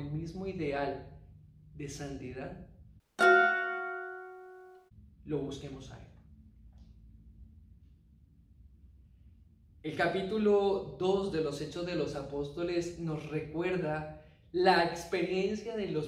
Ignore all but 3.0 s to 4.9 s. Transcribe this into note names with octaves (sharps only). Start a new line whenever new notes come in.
F#4 F5 F#5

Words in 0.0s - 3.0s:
el mismo ideal de santidad